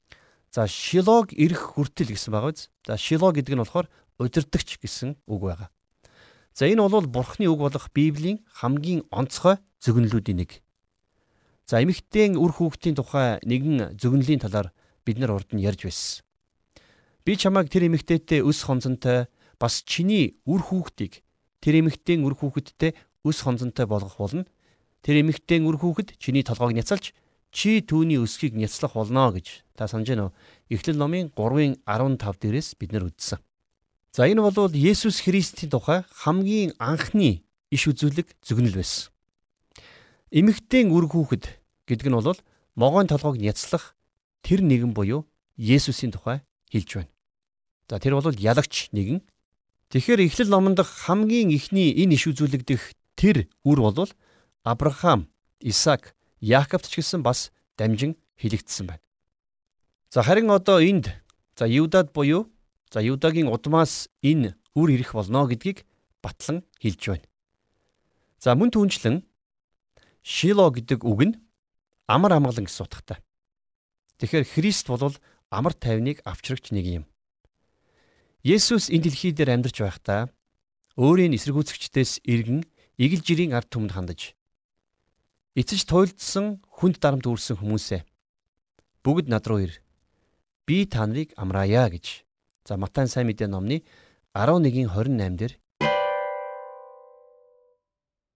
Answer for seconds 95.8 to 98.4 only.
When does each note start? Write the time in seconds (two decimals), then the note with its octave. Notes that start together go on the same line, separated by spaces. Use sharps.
95.81 B4 C5 D5 G5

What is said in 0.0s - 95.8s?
За Шилог ирэх хүртэл гэсэн байгаа биз. За Шилог гэдэг нь болохоор удирдахч гэсэн үг байгаа. За энэ бол Бурхны үг болох Библийн хамгийн онцгой зөгнлүүдийн нэг. За эмэгтэйн үр хүүхдийн тухай нэгэн зөгнөлийн талаар бид нар урд нь ярьж байсан. Би чамайг тэр эмэгтэйтэй өс хонцонтой бас чиний үр хүүхдийг тэр эмэгтэйн үр хүүхэдтэй өс хонцонтой болгох болно. Тэр эмэгтэйн үр хүүхэд чиний толгойг няцалж чи түүний өсгийг няцлах болно гэж та санаж байна уу? Эхлэл номын 3-ын 15 дээрээс бид нар үздсэн. За энэ бол Есүс Христийн тухай хамгийн анхны иш үзүүлэг зөгнөл байсан. Эмэгтэйн үр хүүхэд гэдэг нь бол могоон толгойг няцлах тэр нэгэн буюу Есүсийн тухай хэлж байна. За тэр бол ялагч нэгэн. Тэгэхээр Эхлэл номонд хамгийн ихний энэ иш үзүүлэгдэх тэр үр бол Авраам, Исаак, Яаковт ч гэсэн бас дамжин хэлэгдсэн байна. За харин одоо энд за Юдад буюу За Юдагийн удмаас энэ үр ирэх болно гэдгийг батлан хэлж байна. За мөн түнчлэн Шило гэдэг үг нь амар амгалан гэсэн утгатай. Тэгэхээр Христ бол амар тайвныг авчрагч нэг юм. Есүс энэ дэлхий дээр амьдарч байхдаа өөрийн эсэргүүцэгчдээс иргэн игэл жирийн ард түмэнд хандаж эцэж туйлдсан хүнд дарамт үүрсэн хүмүүсээ бүгд над руу ир. Би та нарыг амраая гэж За Матай сайн мэдээ номны 11-ийн 28 дээр